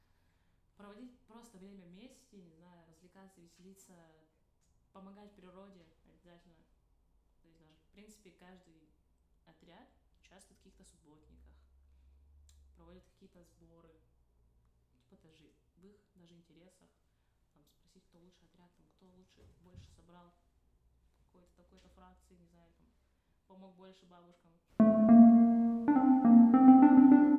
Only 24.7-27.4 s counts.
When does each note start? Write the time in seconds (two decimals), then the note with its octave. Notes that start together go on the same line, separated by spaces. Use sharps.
24.80 A3
25.09 A#3
25.88 D4
25.96 C4
26.25 A#3
26.54 C4
26.68 C4
26.82 D4
26.97 C4
27.12 D4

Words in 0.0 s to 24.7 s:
Проводить просто время вместе, не знаю, развлекаться, веселиться, помогать природе обязательно. То есть даже, в принципе, каждый отряд участвует в каких-то субботниках, проводит какие-то сборы. Типа даже в их даже интересах. Там спросить, кто лучше отряд, там, кто лучше, больше собрал какой-то такой-то фракции, не знаю, там, помог больше бабушкам,